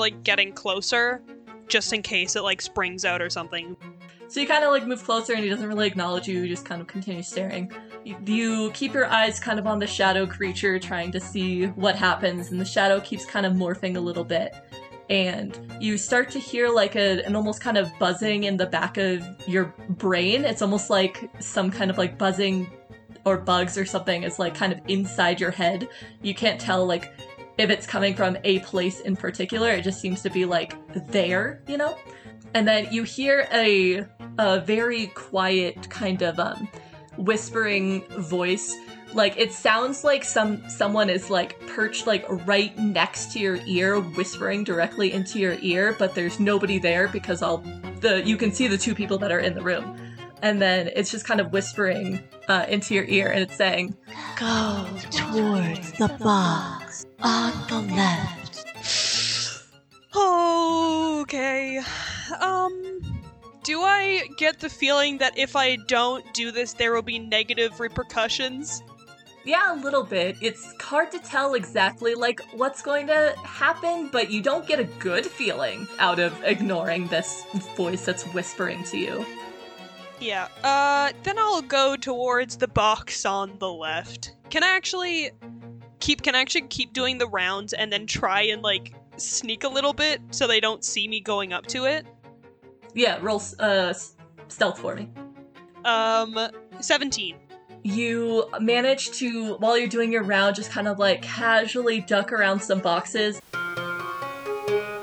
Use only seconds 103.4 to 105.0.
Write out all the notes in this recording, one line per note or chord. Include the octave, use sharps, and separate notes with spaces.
F3
F3
F#4
C#4
G#4
G#3